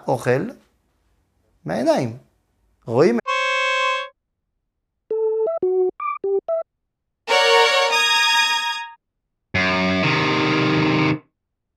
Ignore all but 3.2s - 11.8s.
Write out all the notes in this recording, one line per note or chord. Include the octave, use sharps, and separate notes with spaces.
C5 C#5 C#6
A4
E5
F#4
D6
G4
E5
A#4 C#5 D5 F#5
A#5 D#6 G#6
F#2
C3 D#3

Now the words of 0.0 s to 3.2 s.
אוכל? מהעיניים. רואים